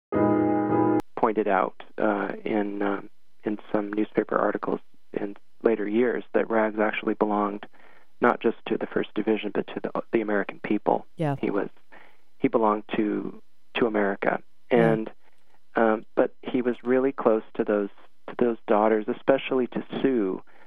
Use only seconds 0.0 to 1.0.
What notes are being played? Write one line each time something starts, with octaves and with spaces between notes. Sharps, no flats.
A#2 G#3 B3 D#4 G#4
A#2 G#3 B3 D#4 G#4